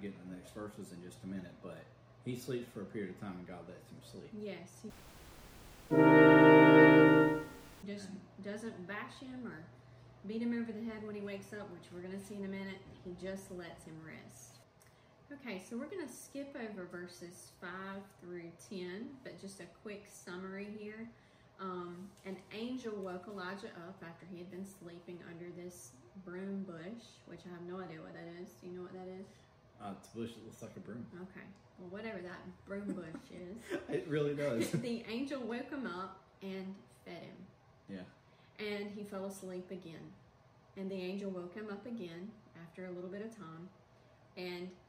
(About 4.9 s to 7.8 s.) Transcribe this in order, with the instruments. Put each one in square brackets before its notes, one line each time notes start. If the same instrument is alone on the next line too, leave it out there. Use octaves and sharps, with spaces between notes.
[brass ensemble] C3 D#3 D4 E4 A#4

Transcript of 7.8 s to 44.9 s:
just and, doesn't bash him or beat him over the head when he wakes up, which we're going to see in a minute. He just lets him rest. Okay, so we're going to skip over verses 5 through 10, but just a quick summary here. Um, an angel woke Elijah up after he had been sleeping under this broom bush, which I have no idea what that is. Do you know what that is? Uh, it's a bush that looks like a broom. Okay. Well, whatever that broom bush is. it really does. the angel woke him up and fed him. Yeah. And he fell asleep again. And the angel woke him up again after a little bit of time and